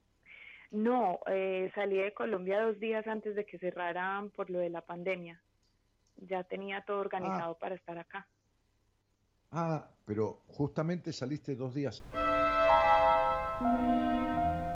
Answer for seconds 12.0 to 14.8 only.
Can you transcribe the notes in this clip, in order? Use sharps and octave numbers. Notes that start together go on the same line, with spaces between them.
D4 C5 E5
G#5 A#5 C6
B3 C4 D#4 F5
E2 F5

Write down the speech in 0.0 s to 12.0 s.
No, eh, salí de Colombia dos días antes de que cerraran por lo de la pandemia. Ya tenía todo organizado para estar acá. Ah, pero justamente saliste dos días